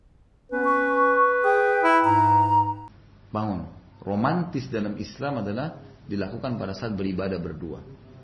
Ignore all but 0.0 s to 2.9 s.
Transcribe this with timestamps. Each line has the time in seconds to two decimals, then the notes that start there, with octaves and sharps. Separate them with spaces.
0.52 B3 C#4 B4
0.64 C#6
1.44 G#4 G5
1.83 E4
2.04 G#2 A#5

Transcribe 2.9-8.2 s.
bangun. Romantis dalam Islam adalah dilakukan pada saat beribadah berdua.